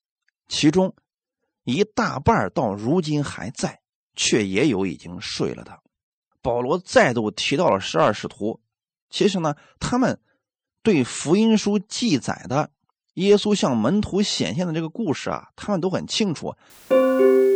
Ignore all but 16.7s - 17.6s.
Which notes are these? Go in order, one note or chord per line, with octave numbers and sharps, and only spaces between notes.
C4 C5
G4